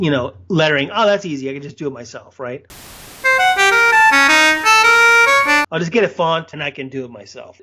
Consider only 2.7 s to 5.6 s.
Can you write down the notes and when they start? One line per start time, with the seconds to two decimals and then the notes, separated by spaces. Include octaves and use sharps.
3.25 C5
3.39 F#5
3.57 G4
3.72 A#4
3.92 A5
4.12 C#4
4.28 D#4
4.65 A4
4.84 A#4
5.27 C#5
5.47 D4